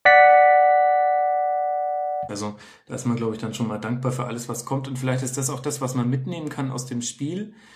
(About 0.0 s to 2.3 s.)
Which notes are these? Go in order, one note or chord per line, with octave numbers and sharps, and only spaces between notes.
D5 F#5 B6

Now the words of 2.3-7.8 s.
Also da ist man, glaube ich, dann schon mal dankbar für alles, was kommt. Und vielleicht ist das auch das, was man mitnehmen kann aus dem Spiel,